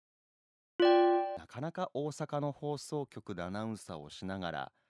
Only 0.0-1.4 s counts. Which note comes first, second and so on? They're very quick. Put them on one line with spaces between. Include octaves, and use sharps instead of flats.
F4 D5 G5